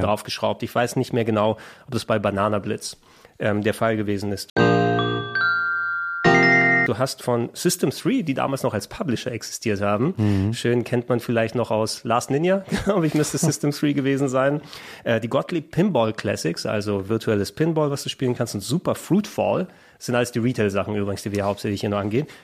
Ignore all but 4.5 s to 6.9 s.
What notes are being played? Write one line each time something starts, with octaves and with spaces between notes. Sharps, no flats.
A#1 A#2 F3 G6
D6
G6
F6
C3 F3 A#3 F4 A#6
C7
A#6
C7
A#6
C7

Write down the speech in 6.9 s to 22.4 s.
Du hast von System 3, die damals noch als Publisher existiert haben, Mhm. schön kennt man vielleicht noch aus Last Ninja, glaube ich, müsste System 3 gewesen sein, äh, die Gottlieb Pinball Classics, also virtuelles Pinball, was du spielen kannst, und Super Fruitfall, das sind alles die Retail-Sachen übrigens, die wir hauptsächlich hier nur angehen,